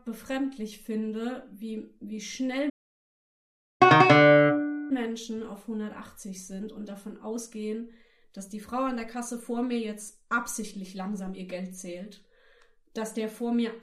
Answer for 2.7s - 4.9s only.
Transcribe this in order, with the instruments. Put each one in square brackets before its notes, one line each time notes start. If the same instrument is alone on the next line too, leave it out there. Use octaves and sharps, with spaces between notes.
[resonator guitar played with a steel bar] F#4
D#3
F#4
D3